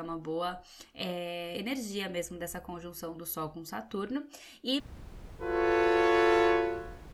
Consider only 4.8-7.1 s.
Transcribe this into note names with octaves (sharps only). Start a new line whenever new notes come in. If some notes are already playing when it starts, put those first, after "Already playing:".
F4 F#4 A4 B4 C#5